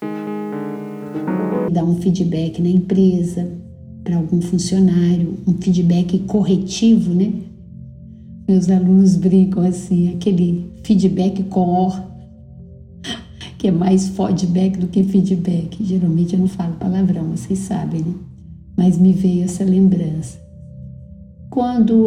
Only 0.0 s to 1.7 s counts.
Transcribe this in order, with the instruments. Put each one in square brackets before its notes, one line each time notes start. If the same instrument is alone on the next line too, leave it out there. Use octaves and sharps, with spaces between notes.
[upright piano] D#3 [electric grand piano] G#3
[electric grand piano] G#3
D3
D3
D3
[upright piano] D#3
[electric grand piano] F3 [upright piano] F#3
[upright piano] G#3
[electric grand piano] G#3 [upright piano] B3